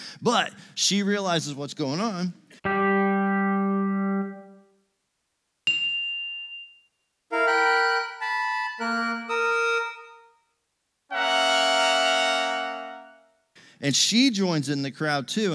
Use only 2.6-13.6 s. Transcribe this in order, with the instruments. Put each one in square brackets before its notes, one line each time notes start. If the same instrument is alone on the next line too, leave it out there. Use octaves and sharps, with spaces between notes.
[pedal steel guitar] G3 G4
[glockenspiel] F7
[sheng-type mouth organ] E4 A#4 F5
A#4 G5 B5 F#6
A5 B5
A#3 A#4 F#6
A#4 D#6 E6
[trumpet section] A#3 C#4 E5 F#5 A#5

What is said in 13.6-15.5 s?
and she joins in the crowd too.